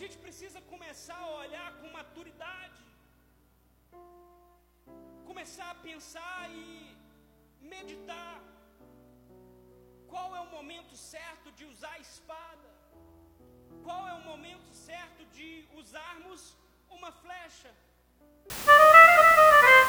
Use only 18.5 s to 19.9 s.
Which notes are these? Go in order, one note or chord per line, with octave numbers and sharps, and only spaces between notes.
D5
D#5
E5
F5
D#5
E5
D#5
D5
B4
C5